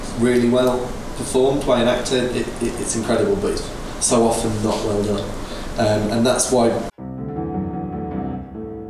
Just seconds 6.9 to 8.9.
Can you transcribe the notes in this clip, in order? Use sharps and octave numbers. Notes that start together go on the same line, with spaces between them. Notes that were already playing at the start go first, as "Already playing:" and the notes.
C2 C3
D2 D3
D3
E2 E3
F#2 F#3
E2 E3
D2 D3
C2 C3
A2 A3